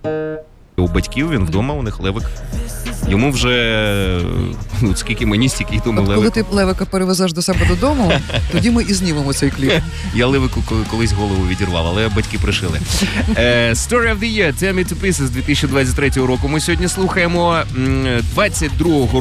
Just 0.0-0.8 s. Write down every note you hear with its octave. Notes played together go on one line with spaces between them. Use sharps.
D#3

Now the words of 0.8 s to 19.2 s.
у батьків. Він вдома у них левик. Йому вже ну, скільки мені, стільки й тому От коли ти Левика перевезеш до себе додому, тоді ми і знімемо цей кліп. Я Левику колись голову відірвав, але батьки пришили. Е, Story of the Year, Tear Me to Pieces 2023 року. Ми сьогодні слухаємо. М, 22-го